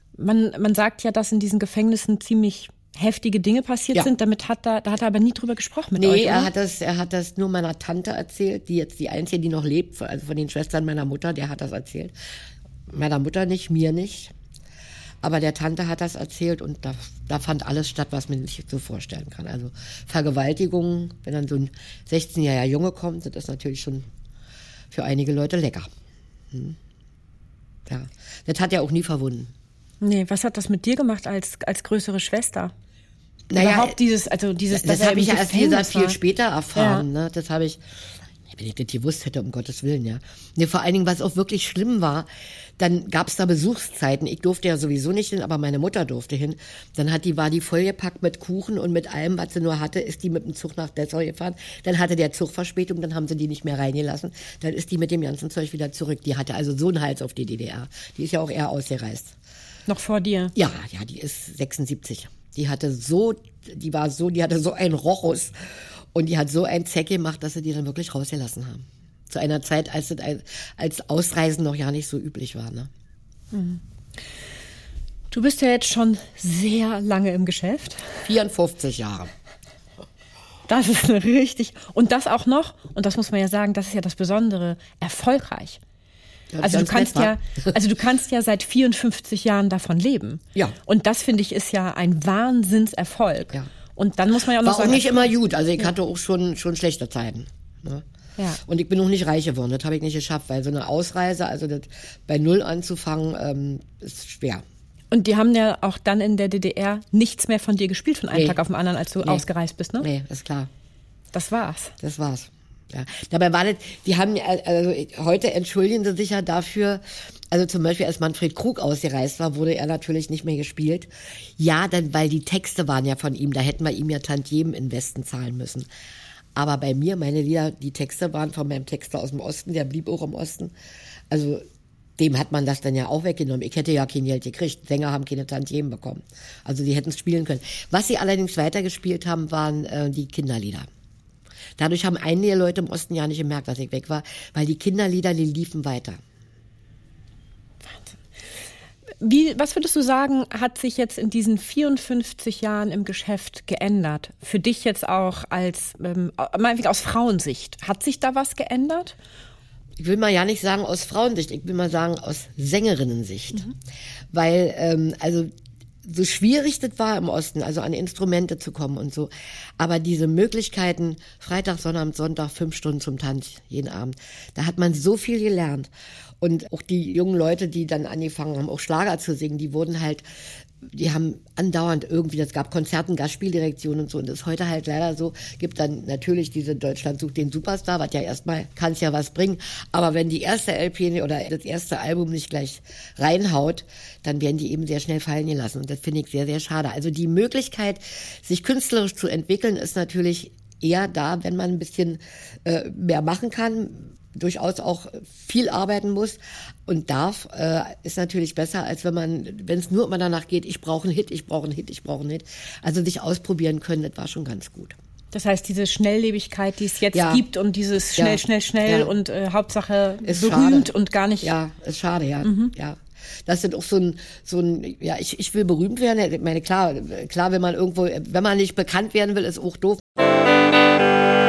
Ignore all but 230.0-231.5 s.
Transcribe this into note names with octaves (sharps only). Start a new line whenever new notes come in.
G2 D3 C4 E4
B3 D4
B3 D4
G3 B3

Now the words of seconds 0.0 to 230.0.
Man, man sagt ja, dass in diesen Gefängnissen ziemlich heftige Dinge passiert ja. sind. Damit hat er, da hat er aber nie drüber gesprochen mit nee, euch. Nee, er hat das, er hat das nur meiner Tante erzählt, die jetzt die einzige, die noch lebt, also von den Schwestern meiner Mutter, der hat das erzählt. Meiner Mutter nicht, mir nicht. Aber der Tante hat das erzählt und da, da fand alles statt, was man sich so vorstellen kann. Also Vergewaltigungen, wenn dann so ein 16-jähriger Junge kommt, das ist natürlich schon für einige Leute lecker. Hm. Ja, das hat er auch nie verwunden. Nee, was hat das mit dir gemacht als, als größere Schwester? Naja, Überhaupt dieses, also dieses, das habe ich ja erst gesagt viel später erfahren. Ja. Ne? Das habe ich, wenn ich das gewusst hätte, um Gottes Willen, ja. Nee, vor allen Dingen, was auch wirklich schlimm war, dann gab es da Besuchszeiten. Ich durfte ja sowieso nicht hin, aber meine Mutter durfte hin. Dann hat die, war die vollgepackt mit Kuchen und mit allem, was sie nur hatte, ist die mit dem Zug nach Dessau gefahren. Dann hatte der Zug Verspätung, dann haben sie die nicht mehr reingelassen. Dann ist die mit dem ganzen Zeug wieder zurück. Die hatte also so einen Hals auf die DDR. Die ist ja auch eher ausgereist. Noch vor dir? Ja, ja, die ist 76. Die hatte so, die war so, die hatte so einen Rochus und die hat so ein Zeck gemacht, dass sie die dann wirklich rausgelassen haben. Zu einer Zeit, als es als Ausreisen noch ja nicht so üblich war. Ne? Mhm. Du bist ja jetzt schon sehr lange im Geschäft. 54 Jahre. Das ist richtig. Und das auch noch, und das muss man ja sagen, das ist ja das Besondere, erfolgreich. Ja, also du kannst ja, also du kannst ja seit 54 Jahren davon leben. Ja. Und das finde ich ist ja ein Wahnsinnserfolg. Ja. Und dann muss man ja auch noch War sagen, auch nicht immer gut. Also ich hatte auch schon schon schlechte Zeiten. Ne? Ja. Und ich bin noch nicht reich geworden. Das habe ich nicht geschafft, weil so eine Ausreise, also das bei null anzufangen, ähm, ist schwer. Und die haben ja auch dann in der DDR nichts mehr von dir gespielt von einem nee. Tag auf den anderen, als du nee. ausgereist bist, ne? Nee, ist klar. Das war's. Das war's. Ja, dabei war das, die haben, also heute entschuldigen sie sich ja dafür, also zum Beispiel als Manfred Krug ausgereist war, wurde er natürlich nicht mehr gespielt. Ja, dann, weil die Texte waren ja von ihm, da hätten wir ihm ja Tantiemen im Westen zahlen müssen. Aber bei mir, meine Lieder, die Texte waren von meinem Texter aus dem Osten, der blieb auch im Osten. Also dem hat man das dann ja auch weggenommen. Ich hätte ja kein Geld gekriegt. Sänger haben keine Tantiemen bekommen. Also die hätten es spielen können. Was sie allerdings weitergespielt haben, waren äh, die Kinderlieder. Dadurch haben einige Leute im Osten ja nicht gemerkt, dass ich weg war, weil die Kinderlieder, die liefen weiter. Wie, was würdest du sagen, hat sich jetzt in diesen 54 Jahren im Geschäft geändert? Für dich jetzt auch als, ähm, aus Frauensicht. Hat sich da was geändert? Ich will mal ja nicht sagen aus Frauensicht, ich will mal sagen aus Sängerinnensicht. Mhm. Weil, ähm, also so schwierig das war im Osten, also an Instrumente zu kommen und so. Aber diese Möglichkeiten, Freitag, Sonnabend, Sonntag, fünf Stunden zum Tanz, jeden Abend, da hat man so viel gelernt. Und auch die jungen Leute, die dann angefangen haben, auch Schlager zu singen, die wurden halt die haben andauernd irgendwie, das gab Konzerten, Gastspieldirektionen und so. Und das ist heute halt leider so, gibt dann natürlich diese Deutschland sucht den Superstar, was ja erstmal kann es ja was bringen. Aber wenn die erste LP oder das erste Album nicht gleich reinhaut, dann werden die eben sehr schnell fallen gelassen. Und das finde ich sehr, sehr schade. Also die Möglichkeit, sich künstlerisch zu entwickeln, ist natürlich eher da, wenn man ein bisschen äh, mehr machen kann durchaus auch viel arbeiten muss und darf, äh, ist natürlich besser, als wenn man, wenn es nur immer danach geht, ich brauche einen Hit, ich brauche einen Hit, ich brauche einen Hit. Also sich ausprobieren können, das war schon ganz gut. Das heißt, diese Schnelllebigkeit, die es jetzt ja. gibt und dieses schnell, ja. schnell, schnell ja. und äh, Hauptsache ist berühmt schade. und gar nicht. Ja, ist schade, ja. Mhm. ja. Das sind auch so ein, so ein, ja, ich, ich will berühmt werden. Ich meine, klar, klar, wenn man irgendwo, wenn man nicht bekannt werden will, ist auch doof.